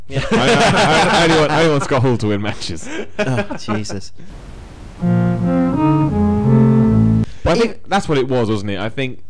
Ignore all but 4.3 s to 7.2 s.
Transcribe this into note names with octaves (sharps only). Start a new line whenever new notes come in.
A#2 F3
F3 C4
D3 D#4
F2 G#3
C3 A3
A1 A3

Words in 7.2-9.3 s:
But I think that's what it was, wasn't it? I think